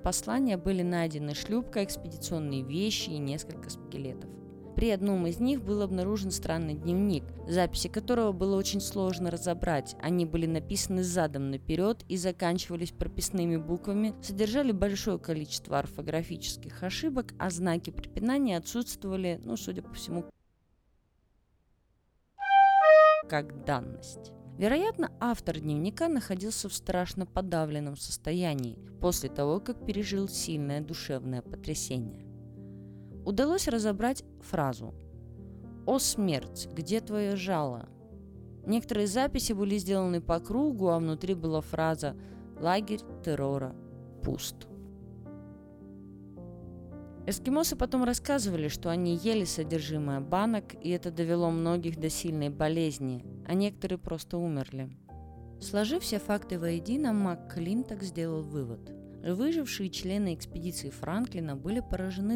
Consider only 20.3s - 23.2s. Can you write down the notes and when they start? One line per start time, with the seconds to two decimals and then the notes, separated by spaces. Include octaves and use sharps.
22.41 G5
22.82 D#5